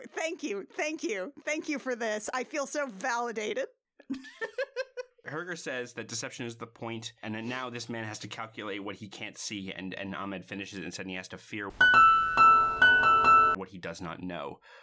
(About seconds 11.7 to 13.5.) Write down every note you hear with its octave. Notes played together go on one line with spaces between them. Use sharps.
F#6
E6
E6
F#6
E6
E6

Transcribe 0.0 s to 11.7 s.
Thank you. Thank you. Thank you for this. I feel so validated. Herger says that deception is the point, and that now this man has to calculate what he can't see, and, and Ahmed finishes it and said he has to fear